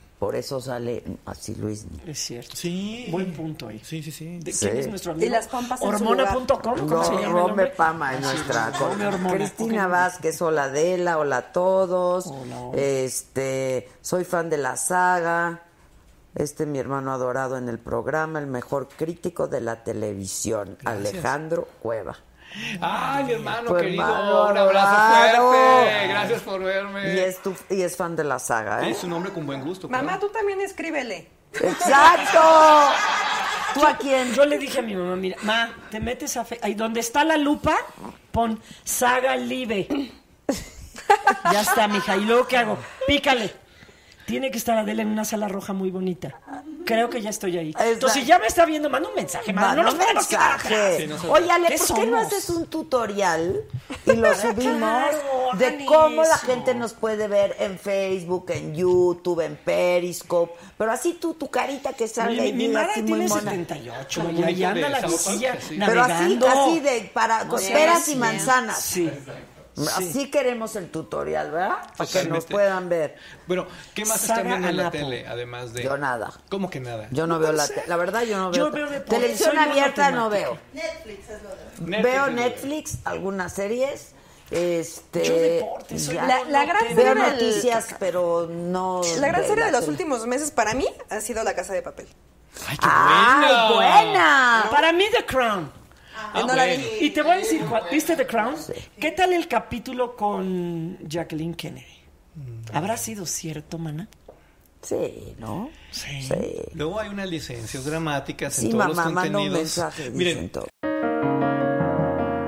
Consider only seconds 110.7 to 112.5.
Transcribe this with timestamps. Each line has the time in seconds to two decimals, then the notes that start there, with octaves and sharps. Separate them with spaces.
110.83 D#4 C#5
111.03 A#3 A#4
111.22 C#3 A#4
111.41 A#3 C#5
111.61 A#3 C#5
111.80 F2
111.89 D#5
111.99 F2 C#5
112.18 A#3 C#5